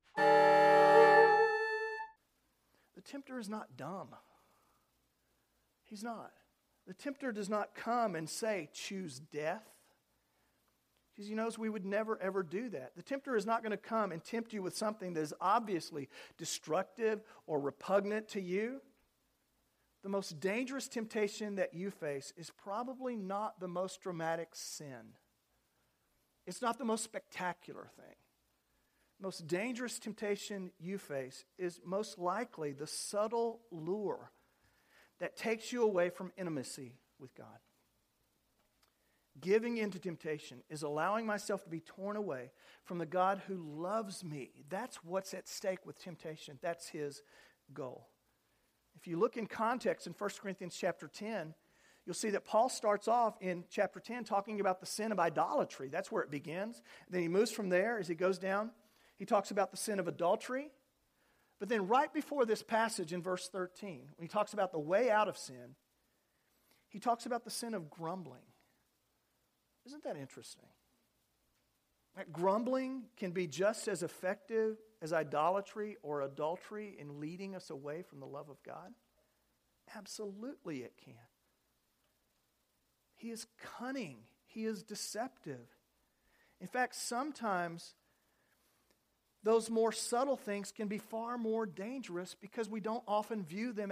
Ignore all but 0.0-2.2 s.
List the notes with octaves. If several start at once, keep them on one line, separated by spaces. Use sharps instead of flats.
D#3 G3 A4 G#5 A5